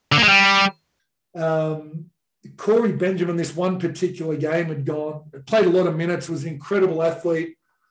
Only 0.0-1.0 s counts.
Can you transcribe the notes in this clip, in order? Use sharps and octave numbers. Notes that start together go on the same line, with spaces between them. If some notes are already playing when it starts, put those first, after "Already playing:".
D3
A#3
G#3
G3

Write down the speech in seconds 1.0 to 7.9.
um, Corey Benjamin, this one particular game had gone, played a lot of minutes, was an incredible athlete,